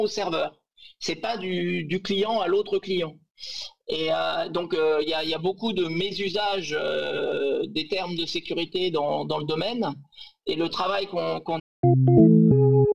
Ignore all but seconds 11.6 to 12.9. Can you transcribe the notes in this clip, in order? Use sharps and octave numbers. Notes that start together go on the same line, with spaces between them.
C3 F4
F4
E3 A3 E4
C3 G#4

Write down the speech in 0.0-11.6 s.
au serveur. C'est pas du, du client à l'autre client. Et donc il y, a, y a beaucoup de mésusages des termes de sécurité dans, dans le domaine. Et le travail qu'on